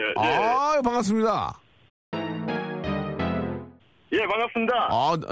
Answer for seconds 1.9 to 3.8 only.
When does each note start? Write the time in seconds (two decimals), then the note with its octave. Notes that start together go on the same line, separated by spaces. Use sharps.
2.13 G#2 E3 A3 A#5
2.48 D#3 F#3 A#3 G#5
2.84 D#2 D3 G3 D#5
3.19 F2 C3 F3 G#3 B3 E5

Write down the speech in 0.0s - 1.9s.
예. 아, 반갑습니다.